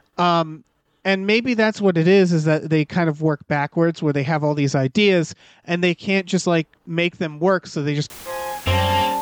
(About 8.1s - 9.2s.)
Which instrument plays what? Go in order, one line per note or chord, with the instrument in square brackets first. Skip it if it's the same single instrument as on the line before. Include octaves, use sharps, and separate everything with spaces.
[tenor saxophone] F3 [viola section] G#5
[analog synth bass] F#2 [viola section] G3 C#4 A5 [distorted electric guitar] A#3 [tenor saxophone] C4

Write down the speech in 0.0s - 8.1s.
um and maybe that's what it is is that they kind of work backwards where they have all these ideas and they can't just like make them work so they just